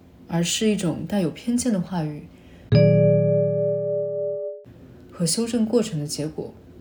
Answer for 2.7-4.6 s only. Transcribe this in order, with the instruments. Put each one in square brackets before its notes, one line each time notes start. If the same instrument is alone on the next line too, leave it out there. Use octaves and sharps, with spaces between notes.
[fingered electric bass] A#2 D#3 F#3 [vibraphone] G#4 D5